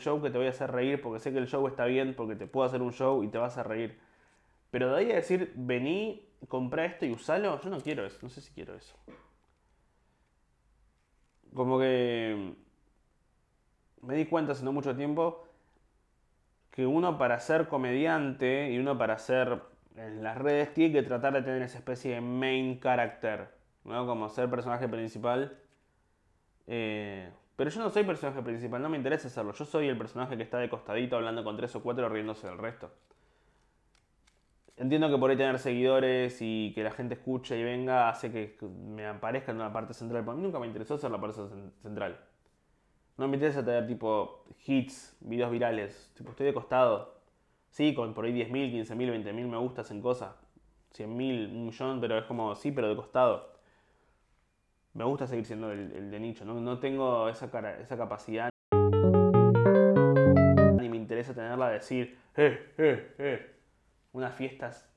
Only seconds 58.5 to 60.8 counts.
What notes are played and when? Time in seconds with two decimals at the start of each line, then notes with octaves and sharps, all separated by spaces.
58.72 G2 G#4
58.93 A4
59.04 F#3
59.14 G#4
59.34 A#2 G#4
59.55 A#4
59.66 G3
59.75 C5
59.96 C#3 B4
60.16 C5
60.26 F#2
60.36 E5
60.57 G3 D#5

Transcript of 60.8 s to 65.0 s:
ni me interesa tenerla de decir, eh, eh, eh. Unas fiestas